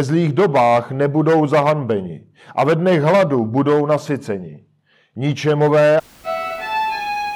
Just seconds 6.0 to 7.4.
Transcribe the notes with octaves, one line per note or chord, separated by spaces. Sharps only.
E5 F#5
A5
G#5